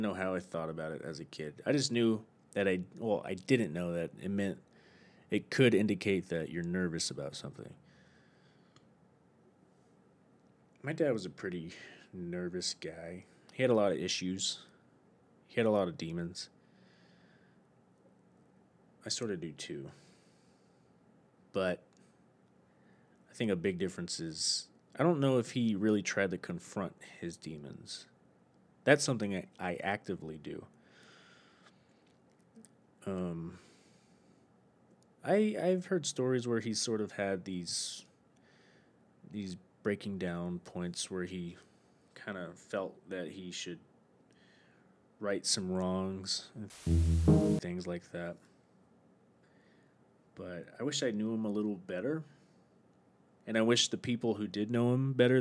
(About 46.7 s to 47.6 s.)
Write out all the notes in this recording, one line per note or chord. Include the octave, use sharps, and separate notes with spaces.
E2
D#3 G#3